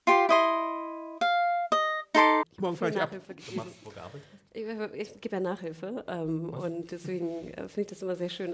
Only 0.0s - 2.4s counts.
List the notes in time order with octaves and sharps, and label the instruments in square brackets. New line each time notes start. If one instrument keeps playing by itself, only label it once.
[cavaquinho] F4 G4 C6
E4 D#5 C6
F5
D#5
D#4 A4 C6 D6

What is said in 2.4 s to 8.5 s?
Ich Morgen viel ab. Nachhilfe Du gegeben. machst Vokabel? Ich, ich gebe ja Nachhilfe ähm, und deswegen äh, finde ich das immer sehr schön